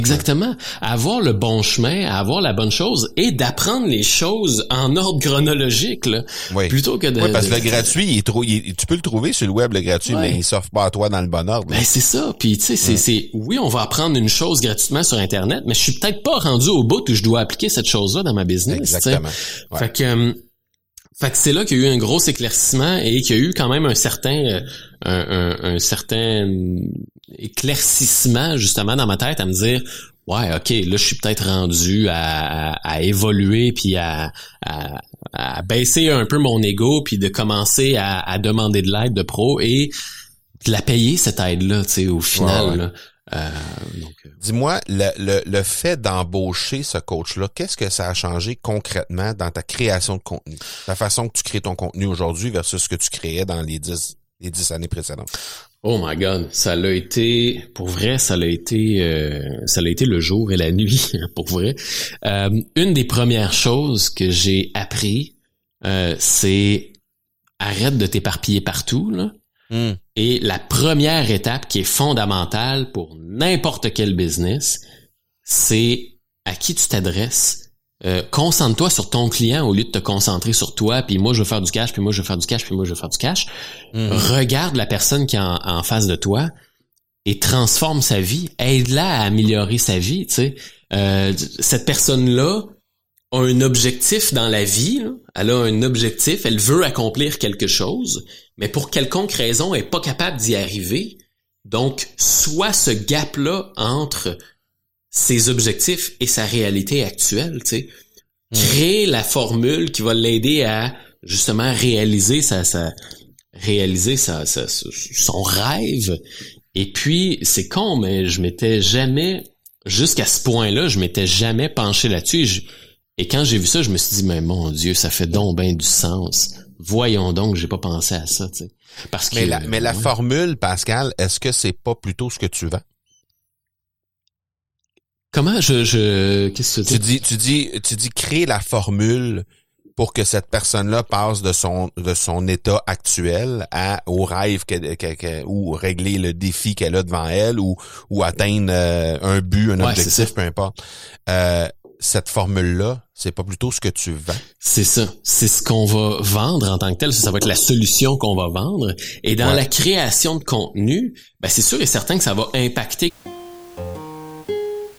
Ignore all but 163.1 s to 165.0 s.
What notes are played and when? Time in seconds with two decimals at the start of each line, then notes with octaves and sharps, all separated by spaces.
163.26 F4
163.77 F2
163.95 D#3
164.49 G#4